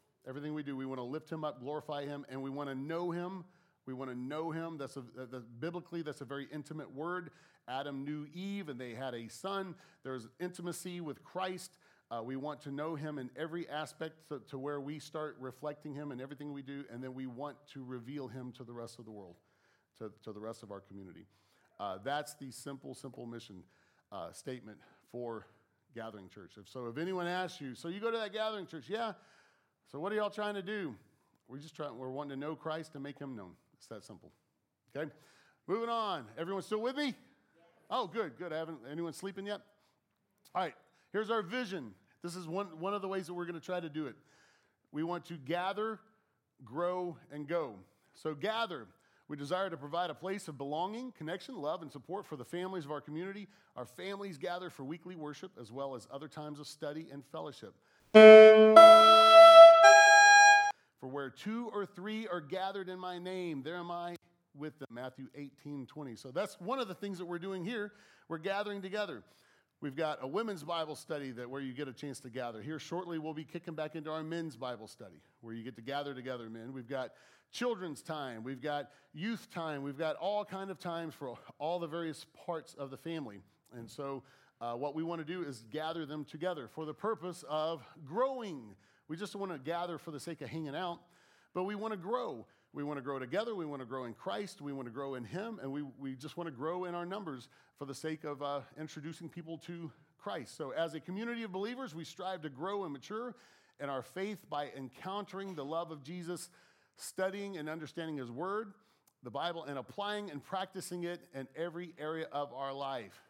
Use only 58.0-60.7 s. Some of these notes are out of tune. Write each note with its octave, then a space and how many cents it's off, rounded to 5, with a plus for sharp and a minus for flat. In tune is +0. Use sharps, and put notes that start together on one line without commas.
A3 -20
E5 +15
G#5 -30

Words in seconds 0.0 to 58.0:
Everything we do, we want to lift him up, glorify him, and we want to know him. We want to know him. That's a, that, biblically, that's a very intimate word. Adam knew Eve, and they had a son. There's intimacy with Christ. Uh, we want to know him in every aspect to, to, where we start reflecting him in everything we do, and then we want to reveal him to the rest of the world, to, to the rest of our community. Uh, that's the simple, simple mission uh, statement for Gathering Church. If, so if anyone asks you, so you go to that Gathering Church, yeah, so what are y'all trying to do? We're just trying, we're wanting to know Christ and make him known. It's that simple. Okay? Moving on. Everyone still with me? Oh, good, good. I haven't, anyone sleeping yet? All right. Here's our vision. This is one, one of the ways that we're going to try to do it. We want to gather, grow, and go. So, gather. We desire to provide a place of belonging, connection, love, and support for the families of our community. Our families gather for weekly worship as well as other times of study and fellowship.